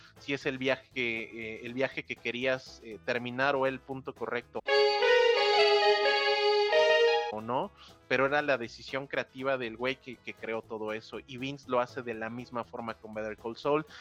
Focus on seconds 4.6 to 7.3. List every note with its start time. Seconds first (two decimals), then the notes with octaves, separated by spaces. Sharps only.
4.68 G#4 C#5
5.02 A#4 B4
5.36 G#4 C#5
5.53 F#5
5.59 E5
5.82 D#5
6.05 G#4 C#5
6.72 A#4 D#5
6.90 D#5
7.07 G#5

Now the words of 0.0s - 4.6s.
si es el viaje, eh, el viaje que querías eh, terminar o el punto correcto